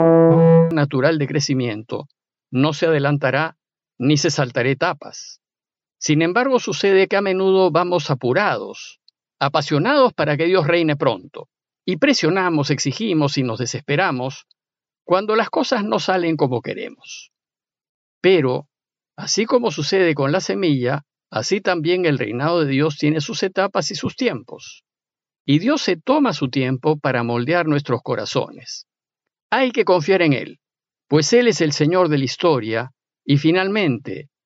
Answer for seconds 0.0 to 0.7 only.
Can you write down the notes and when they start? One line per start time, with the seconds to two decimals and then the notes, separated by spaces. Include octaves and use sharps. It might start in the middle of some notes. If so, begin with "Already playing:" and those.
Already playing: E3
0.30 D3
0.36 E3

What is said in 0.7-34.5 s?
natural de crecimiento, no se adelantará ni se saltará etapas. Sin embargo, sucede que a menudo vamos apurados, apasionados para que Dios reine pronto, y presionamos, exigimos y nos desesperamos cuando las cosas no salen como queremos. Pero, así como sucede con la semilla, así también el reinado de Dios tiene sus etapas y sus tiempos. Y Dios se toma su tiempo para moldear nuestros corazones. Hay que confiar en Él, pues Él es el Señor de la historia, y finalmente,